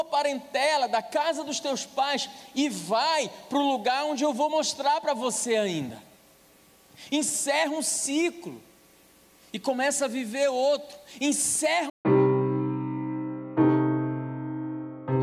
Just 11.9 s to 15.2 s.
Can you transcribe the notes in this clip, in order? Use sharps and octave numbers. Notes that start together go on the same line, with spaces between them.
C3 D#3 G3
C3 D#3 A3 D#4
C3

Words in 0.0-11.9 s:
parentela, da casa dos teus pais e vai para o lugar onde eu vou mostrar para você ainda. Encerra um ciclo e começa a viver outro. Encerra